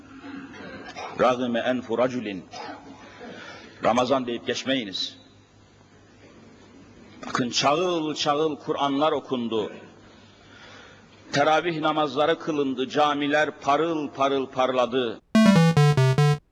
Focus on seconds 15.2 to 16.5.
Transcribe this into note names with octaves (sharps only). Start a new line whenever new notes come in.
A3
G3
E3
D3
C3
D3